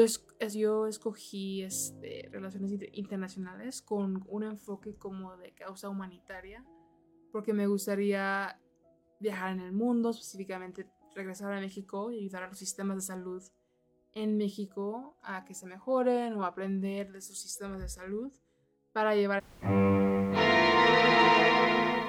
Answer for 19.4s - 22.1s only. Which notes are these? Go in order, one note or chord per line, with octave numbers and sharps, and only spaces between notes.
G2
E3 A3 B3 F4 A#4